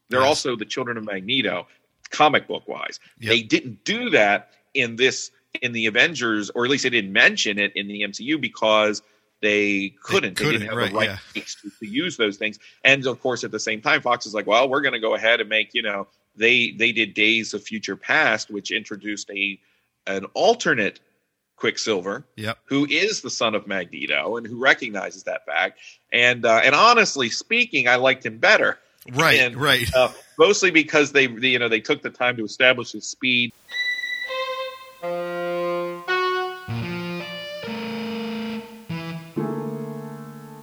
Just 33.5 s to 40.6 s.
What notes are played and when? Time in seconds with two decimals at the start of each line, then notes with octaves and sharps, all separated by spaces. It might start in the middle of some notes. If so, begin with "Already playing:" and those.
33.71 B6
34.28 C5
35.02 F3
36.08 F#4
36.69 A#2
36.82 F3
37.20 D5
37.64 A3 A#4
38.90 E3
39.36 D3 A3 A#3 G#4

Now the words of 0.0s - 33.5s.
They're Yes. also the children of Magneto comic book wise Yep. they didn't do that in this in the Avengers or at least they didn't mention it in the MCU because they couldn't they, couldn't, they didn't have right, the right yeah. to, to use those things and of course, at the same time, Fox is like, well, we're going to go ahead and make, you know, they they did Days of Future Past, which introduced a an alternate Quicksilver Yep. who is the son of Magneto and who recognizes that fact. And uh, and honestly speaking, I liked him better, Right. And- right. uh, mostly because they, they you know they took the time to establish his speed.